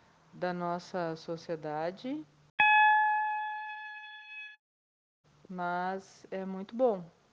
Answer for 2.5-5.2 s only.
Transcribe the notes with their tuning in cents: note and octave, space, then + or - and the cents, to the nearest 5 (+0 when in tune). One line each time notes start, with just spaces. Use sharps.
G#5 +45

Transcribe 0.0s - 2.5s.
da nossa sociedade,